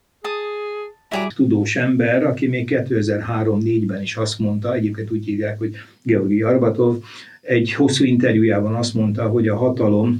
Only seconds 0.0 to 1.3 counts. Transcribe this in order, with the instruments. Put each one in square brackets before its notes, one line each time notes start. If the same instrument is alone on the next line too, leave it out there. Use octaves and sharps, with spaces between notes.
[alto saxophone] G#4 [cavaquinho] A5 D#6
[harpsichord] F#3 G3 F#4 [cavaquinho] E4 G#4 D6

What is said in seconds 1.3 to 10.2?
tudós ember, aki még 2003-4-ben is azt mondta, egyébként úgy hívják, hogy Georgi Arbatov, egy hosszú interjújában azt mondta, hogy a hatalom